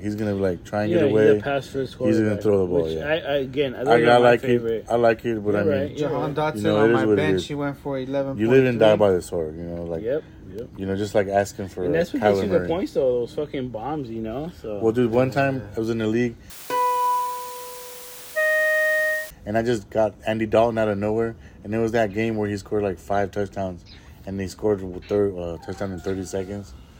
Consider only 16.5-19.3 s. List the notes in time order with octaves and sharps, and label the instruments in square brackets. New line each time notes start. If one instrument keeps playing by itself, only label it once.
[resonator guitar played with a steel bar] B4
[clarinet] D#5